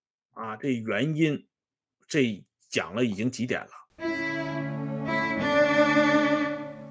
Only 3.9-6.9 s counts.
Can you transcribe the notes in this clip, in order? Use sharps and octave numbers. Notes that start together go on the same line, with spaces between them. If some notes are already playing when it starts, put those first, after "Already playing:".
D3 A3 C#4 E4
E4
D4